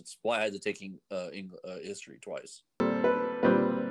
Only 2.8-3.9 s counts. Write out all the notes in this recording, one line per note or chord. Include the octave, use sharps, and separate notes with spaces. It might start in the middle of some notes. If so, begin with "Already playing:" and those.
Already playing: A#2 G3 C4 A4
B4
A#2 G3 C4 B4